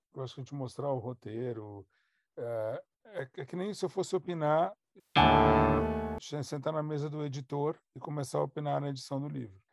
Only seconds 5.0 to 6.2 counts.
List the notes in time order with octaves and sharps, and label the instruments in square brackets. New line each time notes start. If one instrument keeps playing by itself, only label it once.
[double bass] D#2 A3 [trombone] A2 [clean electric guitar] D3 [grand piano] F#5 G#5 A5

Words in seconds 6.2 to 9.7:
sentar na mesa do editor e começar a opinar na edição do livro.